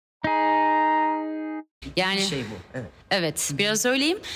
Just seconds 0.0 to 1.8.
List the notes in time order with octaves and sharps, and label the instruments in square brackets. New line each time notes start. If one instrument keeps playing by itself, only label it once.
[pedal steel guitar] D#4 G#4 [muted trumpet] A#5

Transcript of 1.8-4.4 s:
Yani Bir şey bu, evet. Evet, biraz öyleyim.